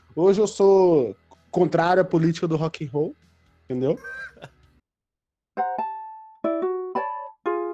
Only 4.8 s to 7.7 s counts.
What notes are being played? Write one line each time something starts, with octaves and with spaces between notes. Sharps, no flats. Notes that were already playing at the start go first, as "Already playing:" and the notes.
C5 F#5 A#5
A5
E4 D5
F#4
C#5 D5 A5 B5
F4 G#4